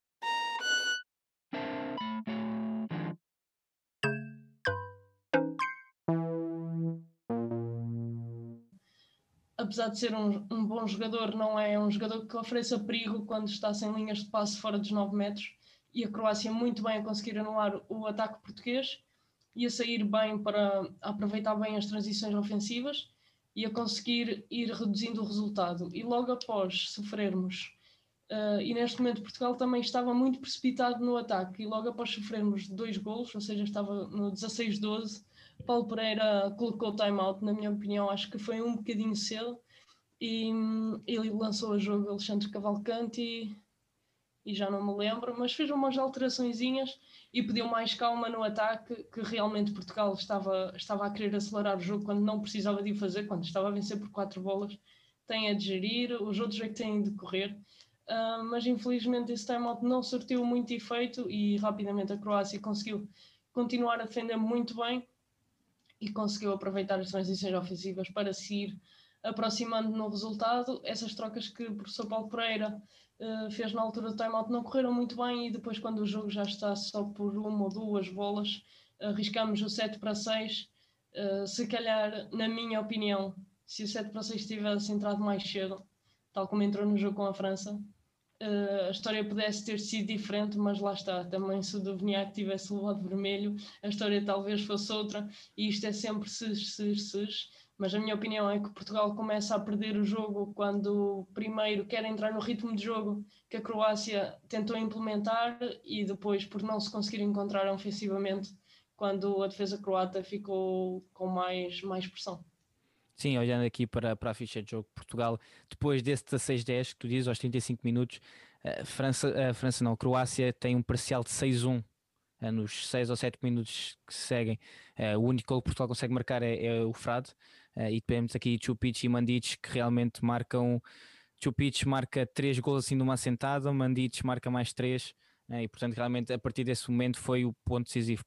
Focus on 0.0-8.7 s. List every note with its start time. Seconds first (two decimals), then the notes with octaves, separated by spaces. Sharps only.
0.24 A#5
0.62 F#6
1.53 C4 D4 A#4 C5 E5 A5
1.97 A3 B5
2.27 A3 F#4 C#5
2.91 D#3 F3 G#3 D4
4.03 C#3 A3 G6 G#6 E7
4.65 G2 B4 B5 C6 G6
5.33 E3 C#4 D#4 B4 C5
5.59 C6 G6 C7 C#7
6.08 E3
7.30 A#2
7.51 A#2